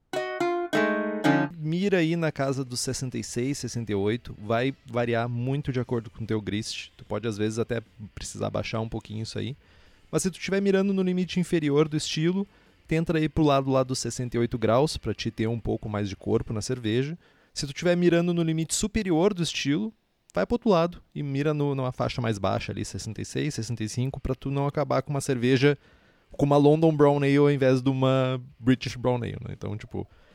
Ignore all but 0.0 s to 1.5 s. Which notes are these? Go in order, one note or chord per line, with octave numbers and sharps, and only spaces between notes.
F#4 D#5
F4
G#3 A3 D#4
D3 F3 C#4 D#4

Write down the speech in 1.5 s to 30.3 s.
mira aí na casa dos 66, 68, vai variar muito de acordo com o teu grist. Tu pode às vezes até precisar baixar um pouquinho isso aí. Mas se tu estiver mirando no limite inferior do estilo, tenta ir pro lado lá dos 68 graus para te ter um pouco mais de corpo na cerveja. Se tu estiver mirando no limite superior do estilo, vai pro outro lado e mira no, numa faixa mais baixa ali, 66, 65, para tu não acabar com uma cerveja com uma London Brown Ale ao invés de uma British Brown Ale, né? Então, tipo,